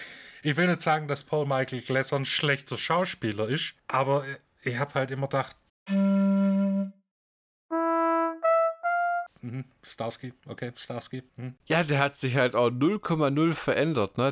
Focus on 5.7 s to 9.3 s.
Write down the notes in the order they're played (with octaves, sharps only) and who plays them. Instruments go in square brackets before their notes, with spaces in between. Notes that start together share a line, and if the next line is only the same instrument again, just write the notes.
[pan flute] G3
[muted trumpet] E4
E5
F5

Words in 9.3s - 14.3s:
Mhm. Starsky, okay, Starsky. Mhm. Ja, der hat sich halt auch 0,0 verändert, ne?